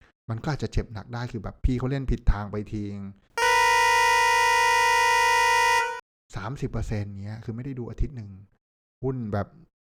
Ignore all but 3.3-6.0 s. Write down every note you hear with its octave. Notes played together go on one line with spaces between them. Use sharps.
A#4 B4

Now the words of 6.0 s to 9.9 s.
สามสิบเปอร์เซ็นต์เนี้ย คือไม่ได้ดูอาทิตย์หนึ่งหุ้นแบบ